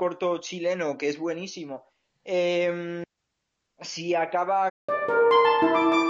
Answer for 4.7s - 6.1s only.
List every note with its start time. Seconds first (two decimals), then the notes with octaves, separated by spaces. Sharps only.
4.89 D5
5.08 A#4
5.31 C6
5.45 A5
5.62 E4
5.75 D6
5.92 D6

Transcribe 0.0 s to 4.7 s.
corto chileno que es buenísimo. Em, si acaba